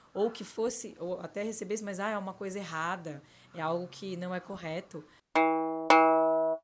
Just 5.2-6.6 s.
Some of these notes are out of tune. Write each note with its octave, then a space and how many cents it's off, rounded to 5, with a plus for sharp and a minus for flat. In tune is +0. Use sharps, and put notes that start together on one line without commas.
E3 -35
E3 -35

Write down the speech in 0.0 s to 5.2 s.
Ou que fosse, ou até recebesse, mas ah, é uma coisa errada, é algo que não é correto.